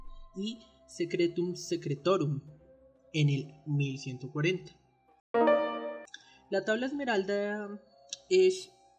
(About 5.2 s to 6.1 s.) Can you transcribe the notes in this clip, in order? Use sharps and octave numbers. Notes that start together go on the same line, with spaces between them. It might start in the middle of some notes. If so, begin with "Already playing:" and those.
A#3
D#4
D5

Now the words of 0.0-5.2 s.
Y Secretum Secretorum en el 1140.